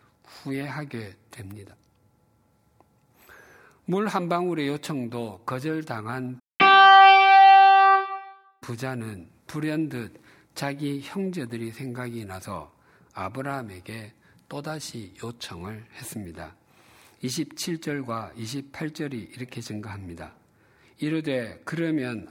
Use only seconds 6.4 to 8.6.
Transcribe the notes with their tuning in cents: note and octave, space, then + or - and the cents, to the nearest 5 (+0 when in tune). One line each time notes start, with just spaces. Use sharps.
G4 -15